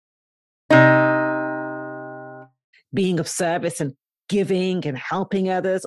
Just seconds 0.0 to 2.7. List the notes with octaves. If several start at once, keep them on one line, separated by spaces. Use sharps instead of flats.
C3 D#4